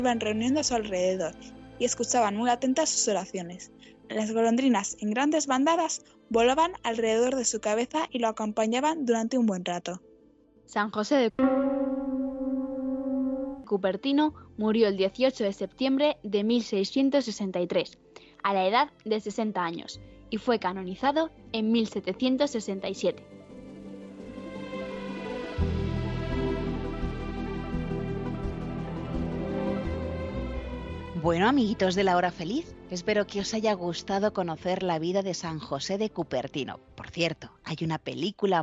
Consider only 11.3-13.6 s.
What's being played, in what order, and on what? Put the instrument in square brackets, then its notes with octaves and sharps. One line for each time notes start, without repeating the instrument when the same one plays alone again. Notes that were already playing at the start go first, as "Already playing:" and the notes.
[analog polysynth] C4 C#4